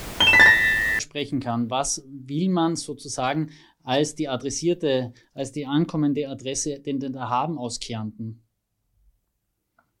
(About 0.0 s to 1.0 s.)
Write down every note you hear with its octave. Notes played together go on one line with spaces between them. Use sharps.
G7
E7
B6
A6
A#6